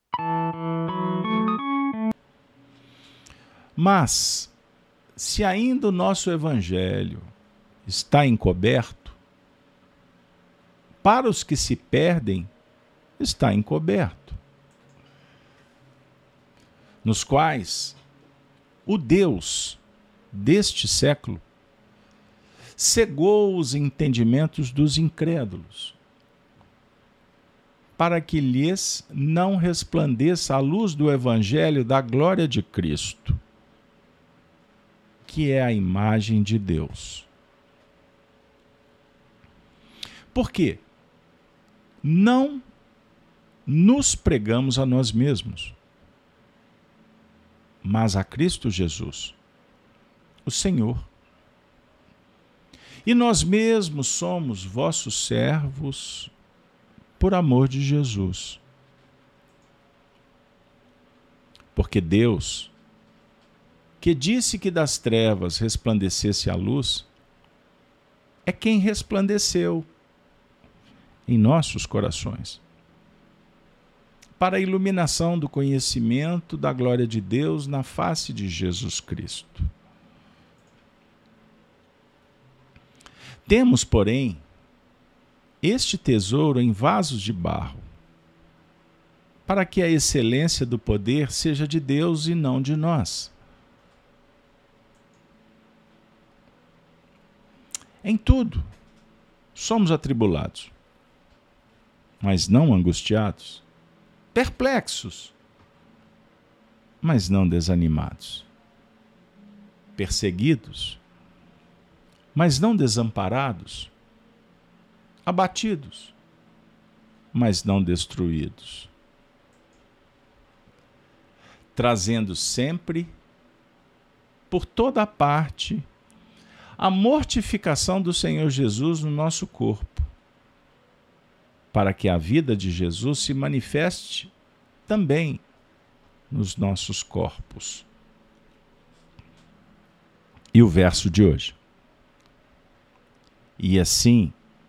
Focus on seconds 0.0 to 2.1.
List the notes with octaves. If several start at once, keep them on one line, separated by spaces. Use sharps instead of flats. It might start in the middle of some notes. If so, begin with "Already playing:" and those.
B5
E3 A5
E3
F#3 B5
A3 C#6
D#6
C#4 C#6
A3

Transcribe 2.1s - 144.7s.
Mas, se ainda o nosso Evangelho está encoberto, para os que se perdem, está encoberto, nos quais o Deus deste século cegou os entendimentos dos incrédulos, para que lhes não resplandeça a luz do Evangelho da glória de Cristo, que é a imagem de Deus. Por quê? Não nos pregamos a nós mesmos mas a Cristo Jesus, o Senhor. E nós mesmos somos vossos servos por amor de Jesus. Porque Deus, que disse que das trevas resplandecesse a luz, é quem resplandeceu em nossos corações para a iluminação do conhecimento da glória de Deus na face de Jesus Cristo. Temos, porém, este tesouro em vasos de barro, para que a excelência do poder seja de Deus e não de nós. Em tudo, somos atribulados, mas não angustiados, perplexos, mas não desanimados, perseguidos, mas não desamparados, abatidos, mas não destruídos, trazendo sempre, por toda parte, a mortificação do Senhor Jesus no nosso corpo, para que a vida de Jesus se manifeste também nos nossos corpos. E o verso de hoje. E assim,